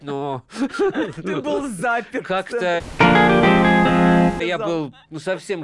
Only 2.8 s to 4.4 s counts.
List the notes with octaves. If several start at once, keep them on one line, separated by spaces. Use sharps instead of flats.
D3 F3 A#3 D4 A#4
G#4
G4
F3 G#3 C4 G4
G#4
F3 G#3 C4